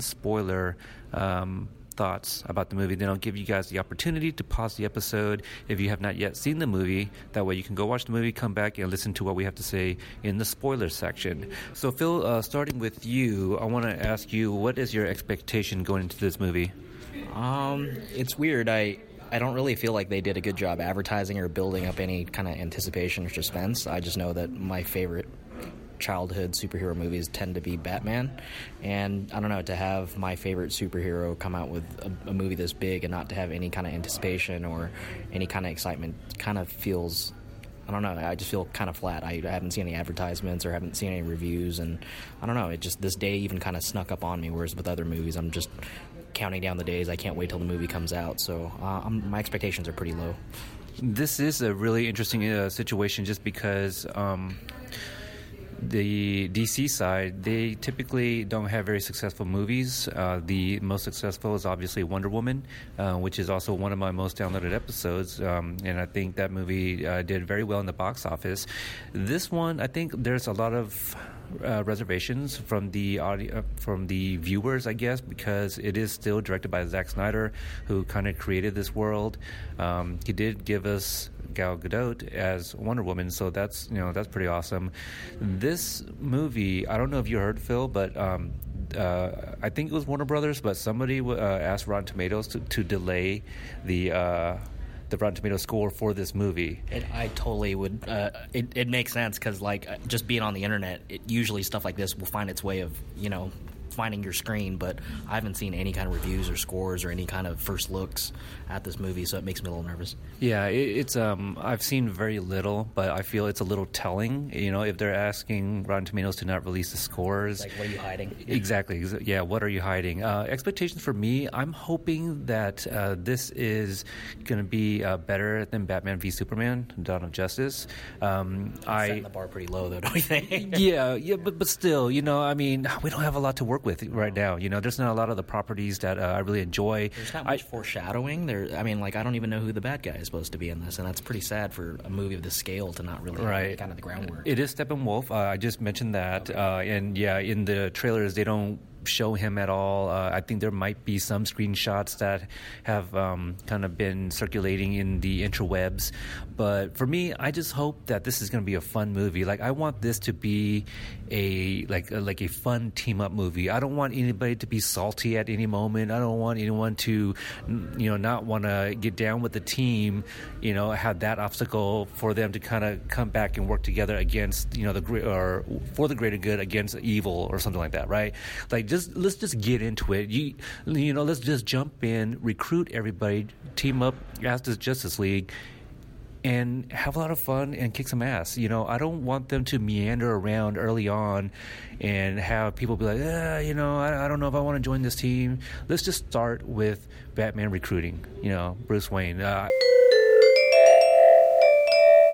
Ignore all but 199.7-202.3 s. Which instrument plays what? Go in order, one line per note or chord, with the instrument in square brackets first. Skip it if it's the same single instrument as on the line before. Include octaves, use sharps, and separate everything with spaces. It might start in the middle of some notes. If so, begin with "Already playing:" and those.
Already playing: [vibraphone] C5
B4
A4
C5
D5
E5
F5
E5
D5
E5
D5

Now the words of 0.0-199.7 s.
spoiler. Um, thoughts about the movie. Then I'll give you guys the opportunity to pause the episode if you have not yet seen the movie. That way you can go watch the movie, come back, and listen to what we have to say in the spoiler section. So, Phil, uh, starting with you, I want to ask you what is your expectation going into this movie? Um, it's weird. I I don't really feel like they did a good job advertising or building up any kind of anticipation or suspense. I just know that my favorite childhood superhero movies tend to be Batman. And I don't know, to have my favorite superhero come out with a, a movie this big and not to have any kind of anticipation or any kind of excitement kind of feels I don't know. I just feel kind of flat. I, I, haven't seen any advertisements or haven't seen any reviews, and I don't know. It just this day even kind of snuck up on me. Whereas with other movies, I'm just counting down the days. I can't wait till the movie comes out. So uh, my expectations are pretty low. This is a really interesting uh, situation, just because. Um, the DC side, they typically don't have very successful movies. Uh, the most successful is obviously Wonder Woman, uh, which is also one of my most downloaded episodes. Um, and I think that movie uh, did very well in the box office. This one, I think there's a lot of uh, reservations from the audio, uh, from the viewers, I guess, because it is still directed by Zack Snyder, who kind of created this world. Um, he did give us Gal Gadot as Wonder Woman, so that's you know that's pretty awesome. This movie, I don't know if you heard Phil, but um, uh, I think it was Warner Brothers, but somebody uh, asked Rotten Tomatoes to, to delay the uh, the Rotten Tomato score for this movie. It, I totally would. Uh, it, it makes sense because, like, uh, just being on the internet, it, usually stuff like this will find its way of you know finding your screen, but I haven't seen any kind of reviews or scores or any kind of first looks at this movie, so it makes me a little nervous. Yeah, it, it's um, I've seen very little, but I feel it's a little telling. You know, if they're asking Rotten Tomatoes to not release the scores, like what are you hiding? Exactly. Yeah, what are you hiding? Uh, expectations for me, I'm hoping that uh, this is going to be uh, better than Batman v Superman: Dawn of Justice. Um, I setting the bar pretty low, though, don't you think? yeah, yeah, but but still, you know, I mean, we don't have a lot to work with with right now. You know, there's not a lot of the properties that uh, I really enjoy. There's not much I, foreshadowing. There, I mean, like I don't even know who the bad guy is supposed to be in this, and that's pretty sad for a movie of this scale to not really right. kind of the groundwork. It is Steppenwolf. Uh, I just mentioned that, okay. uh, and yeah, in the trailers they don't show him at all. Uh, I think there might be some screenshots that have um, kind of been circulating in the interwebs. But for me, I just hope that this is going to be a fun movie. Like I want this to be a like a, like a fun team up movie. I don't want anybody to be salty at any moment. I don't want anyone to you know not want to get down with the team. You know, have that obstacle for them to kind of come back and work together against you know the or for the greater good against evil or something like that. Right? Like just let's just get into it. You you know, let's just jump in, recruit everybody, team up, ask the Justice League, and have a lot of fun and kick some ass. You know, I don't want them to meander around early on and have people be like, yeah, you know, I, I, don't know if I want to join this team. Let's just start with Batman recruiting, you know, Bruce Wayne. Uh,